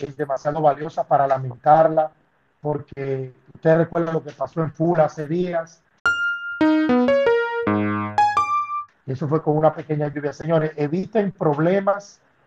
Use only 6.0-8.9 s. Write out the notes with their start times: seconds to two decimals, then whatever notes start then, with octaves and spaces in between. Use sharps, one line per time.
6.06 F6
6.61 D#4
6.89 B3
7.08 C#5
7.26 A#4
7.67 G#2
8.18 G#5
8.37 D6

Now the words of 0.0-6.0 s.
es demasiado valiosa para lamentarla, porque ustedes recuerdan lo que pasó en Fura hace días,